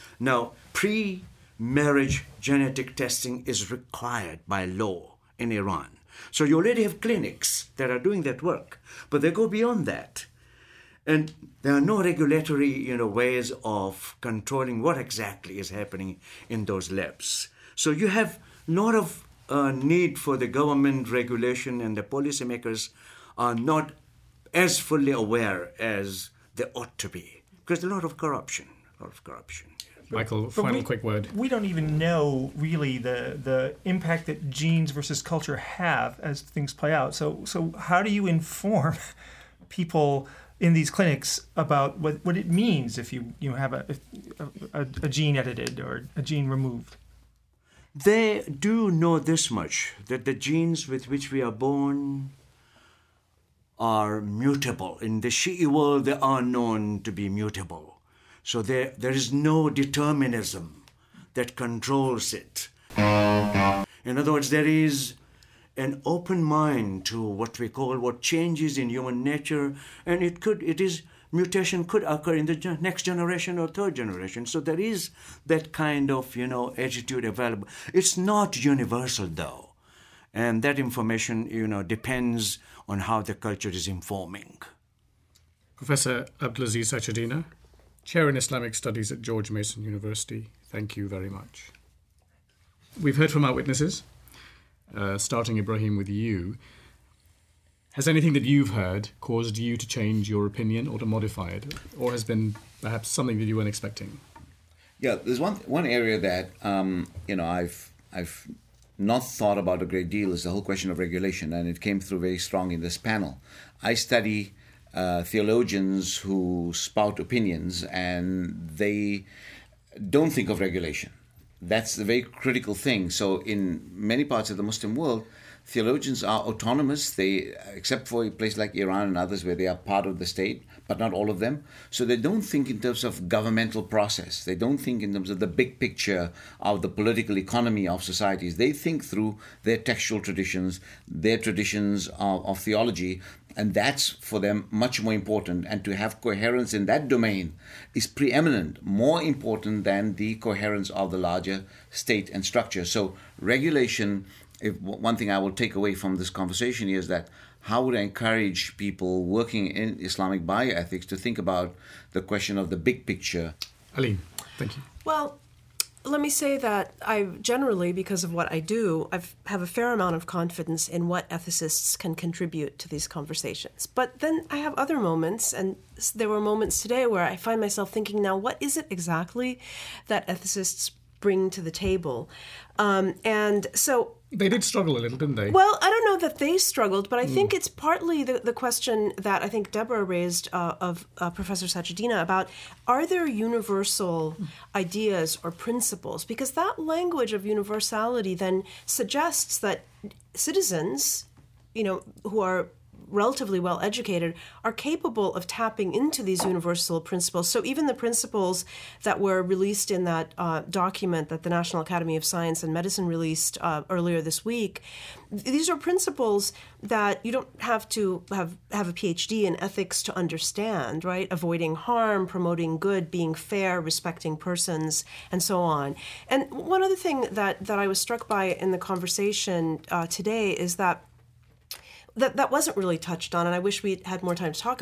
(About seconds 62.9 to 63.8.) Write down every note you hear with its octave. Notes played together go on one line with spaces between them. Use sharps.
G#2
G2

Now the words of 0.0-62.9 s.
Now, pre marriage genetic testing is required by law in Iran. So you already have clinics that are doing that work, but they go beyond that. And there are no regulatory you know, ways of controlling what exactly is happening in those labs. So you have a lot of uh, need for the government regulation, and the policymakers are not as fully aware as they ought to be because there's a lot of corruption. A lot of corruption. Michael, But final we- quick word. We don't even know really the the impact that genes versus culture have as things play out. So so how do you inform people in these clinics about what, what it means if you you have a, if, a a gene edited or a gene removed? They do know this much that the genes with which we are born are mutable. In the Shi'i world, they are known to be mutable. So there, there is no determinism that controls it.